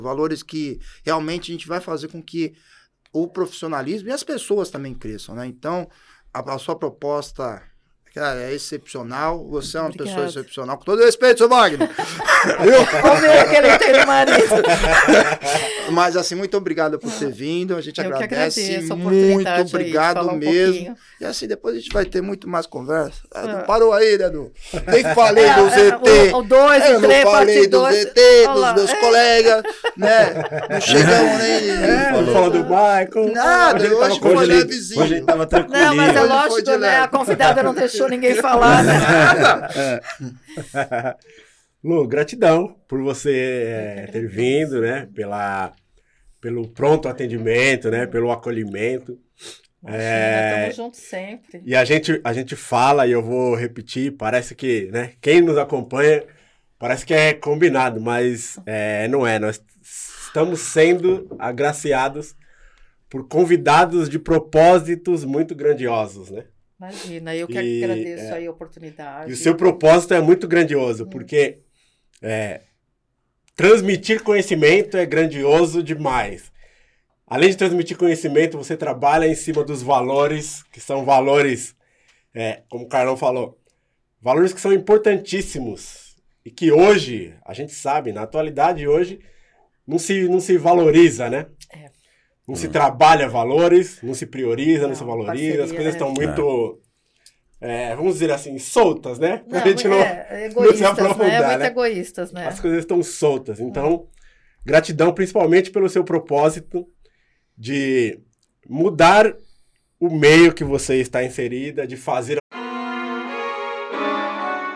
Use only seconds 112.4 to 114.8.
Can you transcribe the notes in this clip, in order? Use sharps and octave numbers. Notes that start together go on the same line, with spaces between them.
A#3 B3 F4
G#4 A#4 C#5
G#3 C#4 D4 E4
F#4